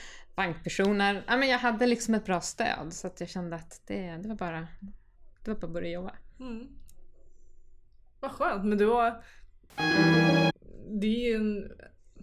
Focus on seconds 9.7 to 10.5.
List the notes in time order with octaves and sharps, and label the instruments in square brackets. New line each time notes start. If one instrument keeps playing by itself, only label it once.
[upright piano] D#3 [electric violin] G#5
[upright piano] E3
G3
A#3
C#4